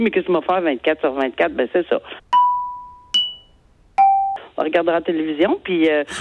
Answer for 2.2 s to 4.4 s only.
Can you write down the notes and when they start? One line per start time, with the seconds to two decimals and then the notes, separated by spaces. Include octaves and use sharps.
2.33 B5
3.14 F#7
3.98 G5